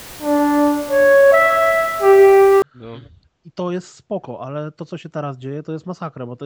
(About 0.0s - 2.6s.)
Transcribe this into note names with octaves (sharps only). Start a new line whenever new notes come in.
D4
C#5
E5
G4